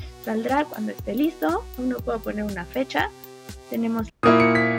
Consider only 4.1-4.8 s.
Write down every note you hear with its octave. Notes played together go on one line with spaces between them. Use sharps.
A#2 A#3 E4 D#6
C#7
B6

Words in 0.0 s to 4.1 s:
Saldrá cuando esté listo, aún no puedo poner una fecha, tenemos